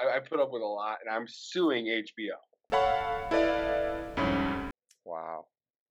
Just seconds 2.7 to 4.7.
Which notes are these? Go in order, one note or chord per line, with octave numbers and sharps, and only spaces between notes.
A4 C#5 F5 F#5 B5 C#6
E4 A4 B4 D5 D#5 F5
C2 F2 G#2 C#4 B5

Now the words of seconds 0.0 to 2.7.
I, I put up with a lot, and I'm suing HBO.